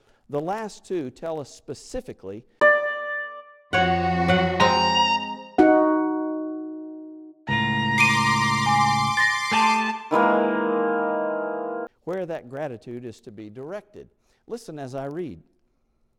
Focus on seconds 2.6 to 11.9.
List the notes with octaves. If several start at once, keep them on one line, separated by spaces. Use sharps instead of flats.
D5
F2 F3 F#4 C#5 F#5
F#3 F#5
G#3 C4 A#5
D#4 F#4 F#5
C#2 A2 F4 A#5
C6 D6 C7 D7 D#7
G#5
A6 A#6
A3 G4 G#4 A5
D#3 E3 G#3 A#3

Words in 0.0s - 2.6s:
The last two tell us specifically